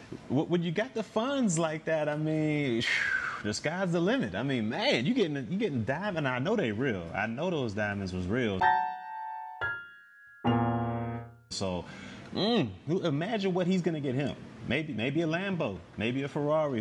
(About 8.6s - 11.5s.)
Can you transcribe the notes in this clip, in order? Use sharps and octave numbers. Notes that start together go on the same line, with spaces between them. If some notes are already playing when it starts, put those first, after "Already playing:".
F#5 A5 A#5 G6 A6 A#6
F6 G#6
E2 A#2 A#4 F7